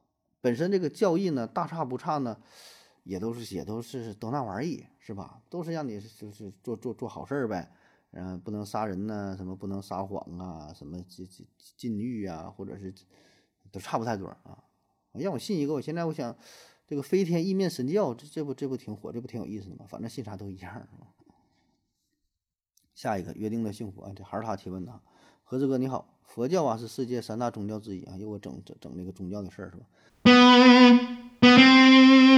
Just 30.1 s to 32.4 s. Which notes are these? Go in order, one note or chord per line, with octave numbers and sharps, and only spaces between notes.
B3
B3
C4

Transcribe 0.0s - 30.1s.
本身这个教义呢大差不差呢。也都是也都是都那玩意是吧？都是让你就是做做做好事儿呗，嗯，不能杀人呐，什么不能撒谎啊，什么禁禁禁欲啊，或者是都差不太多啊。让我信一个，我现在我想这个飞天意面神教，这这不这不挺火，这不挺有意思的吗？反正信啥都一样。下一个约定的幸福啊，这还是他提问的。何志哥你好，佛教啊是世界三大宗教之一啊，又我整整整那个宗教的事儿是吧？